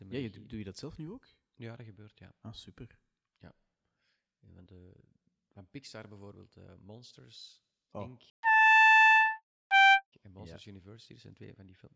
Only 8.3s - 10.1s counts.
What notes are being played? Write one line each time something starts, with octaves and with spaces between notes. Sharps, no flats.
A5
G5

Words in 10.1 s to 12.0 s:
en Monsters University. Dat zijn twee van die films.